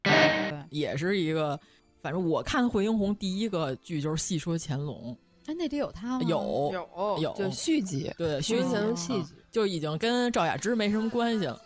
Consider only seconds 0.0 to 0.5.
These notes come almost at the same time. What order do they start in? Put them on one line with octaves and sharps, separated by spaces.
G3 D3 D#4